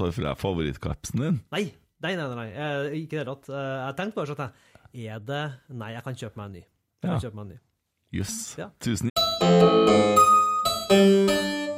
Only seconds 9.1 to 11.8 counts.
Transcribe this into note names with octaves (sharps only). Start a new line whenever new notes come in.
E5
F2
A1
G#2
D#6
E5
G3
D4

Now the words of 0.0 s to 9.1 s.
tar fra deg favorittkapsen din. Nei, nei, nei. nei, nei. Jeg, Ikke det hele tatt. Eh, Jeg tenkte bare sånn at jeg, er det Nei, jeg kan kjøpe meg en ny. Jeg kan Ja. kjøpe meg en ny. Jøss. Ja. Tusen